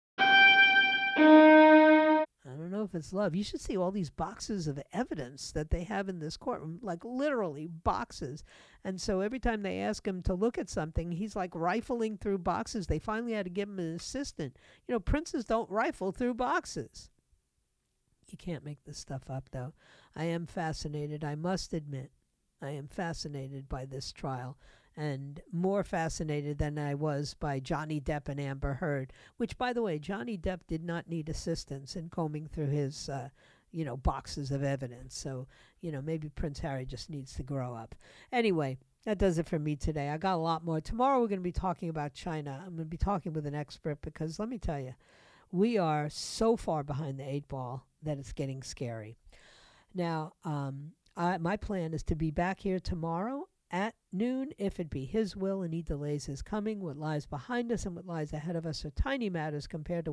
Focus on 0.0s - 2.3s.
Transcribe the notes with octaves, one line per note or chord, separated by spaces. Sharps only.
G5
D#4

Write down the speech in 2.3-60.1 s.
I don't know if it's love. You should see all these boxes of evidence that they have in this courtroom, like literally boxes. And so every time they ask him to look at something, he's like rifling through boxes. They finally had to give him an assistant. You know, princes don't rifle through boxes. You can't make this stuff up, though. I am fascinated, I must admit. I am fascinated by this trial and more fascinated than I was by Johnny Depp and Amber Heard, which, by the way, Johnny Depp did not need assistance in combing through his, uh, you know, boxes of evidence. So, you know, maybe Prince Harry just needs to grow up. Anyway, that does it for me today. I got a lot more. Tomorrow we're going to be talking about China. I'm going to be talking with an expert because let me tell you, we are so far behind the eight ball that it's getting scary. Now, um, My plan is to be back here tomorrow at noon, if it be His will and He delays His coming. What lies behind us and what lies ahead of us are tiny matters compared to